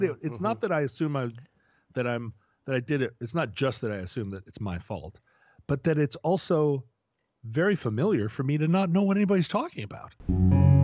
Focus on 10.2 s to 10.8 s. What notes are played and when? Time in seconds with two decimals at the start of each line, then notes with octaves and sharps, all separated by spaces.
10.29 F#2
10.52 C#3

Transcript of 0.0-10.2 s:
It, it's not that I assume I, that I'm, that I did it. It's not just that I assume that it's my fault, but that it's also very familiar for me to not know what anybody's talking about.